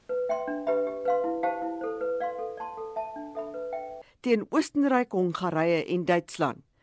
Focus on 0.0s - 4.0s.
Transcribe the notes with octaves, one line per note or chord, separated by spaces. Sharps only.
B4
E5 G5 C6
D4
G4 B4 E5 B5
G4
B4 F5 C6
E4
G4 C5 F5 A5
E4
A4 C5
B4
D5 F5 C6
A4
D5 A5 C6
A4
E5 A5
D4
A4 E5 B5
B4
E5 G5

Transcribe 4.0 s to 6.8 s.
teen Oostenryk, Hongarye en Duitsland.